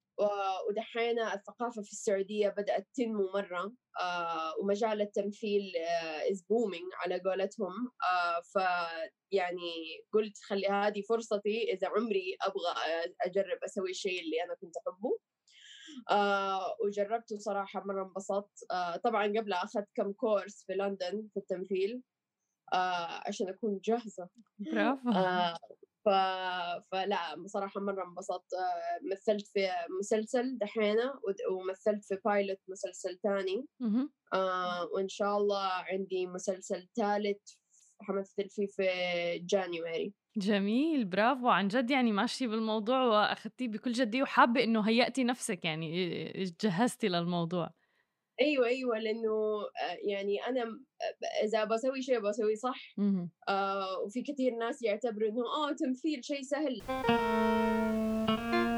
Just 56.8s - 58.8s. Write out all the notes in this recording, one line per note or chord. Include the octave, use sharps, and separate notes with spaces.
C4
A#4
A#3
A3
A3
A#3
F4